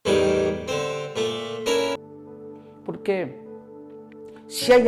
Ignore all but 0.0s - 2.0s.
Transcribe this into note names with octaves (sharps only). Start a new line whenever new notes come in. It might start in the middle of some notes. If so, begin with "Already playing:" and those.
E2 A2 D#3 G3 D6
D3 C4
A#2 A3
C#4 D4 E4 A#4